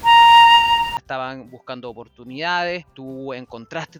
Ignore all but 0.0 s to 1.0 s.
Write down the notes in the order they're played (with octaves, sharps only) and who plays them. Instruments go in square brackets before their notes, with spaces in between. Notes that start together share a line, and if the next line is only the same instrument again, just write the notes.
[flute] A#5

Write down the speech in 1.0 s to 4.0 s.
estaban buscando oportunidades, tú encontraste